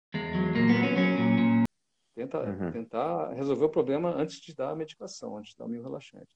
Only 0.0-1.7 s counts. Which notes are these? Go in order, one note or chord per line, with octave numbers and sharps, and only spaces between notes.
E2 G#3
F#3
A#2 A#3
B3
F#3
C#4
F#3 C#4
A#2
A#2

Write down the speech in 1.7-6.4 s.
Tenta, uhum. Tentar resolver o problema antes de dar a medicação, antes de dar o meio relaxante,